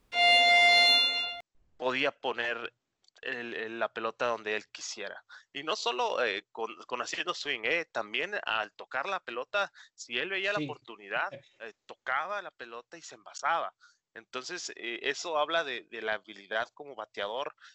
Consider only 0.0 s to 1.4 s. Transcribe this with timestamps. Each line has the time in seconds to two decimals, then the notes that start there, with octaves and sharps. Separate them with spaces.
0.15 F5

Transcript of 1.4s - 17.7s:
podía poner la pelota donde él quisiera. Y no solo eh, con, haciendo swing, eh, también al tocar la pelota, si él veía la oportunidad, tocaba la pelota y se envasaba. Entonces, eso habla de, la habilidad como bateador,